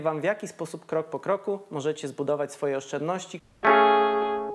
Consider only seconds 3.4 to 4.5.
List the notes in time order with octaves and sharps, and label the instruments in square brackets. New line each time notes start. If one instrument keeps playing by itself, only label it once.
[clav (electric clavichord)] A3 C#4 F5 [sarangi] G#4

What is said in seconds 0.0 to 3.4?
Wam, w jaki sposób krok po kroku możecie zbudować swoje oszczędności,